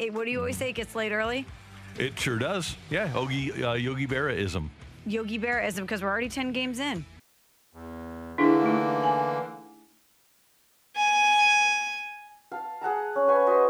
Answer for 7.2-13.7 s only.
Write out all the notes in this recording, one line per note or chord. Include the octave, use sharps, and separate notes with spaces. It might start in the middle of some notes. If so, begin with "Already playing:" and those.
E2
D3 E3 A#3 D4 E4 G#4
A3 D#4
G#5
G#5
F5 A5
G#4 F#5 A5 A#5
C#4
B4 G#5 C#6
F#4 B4 C5 D#5